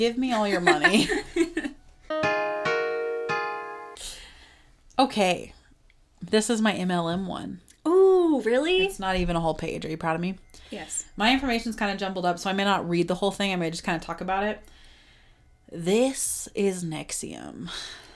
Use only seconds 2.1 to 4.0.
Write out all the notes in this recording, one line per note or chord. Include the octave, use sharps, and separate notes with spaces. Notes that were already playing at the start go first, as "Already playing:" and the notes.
Already playing: D#4
F4 G#4
F#4 A#4
F4 G#4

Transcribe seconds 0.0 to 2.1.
Give me all your money.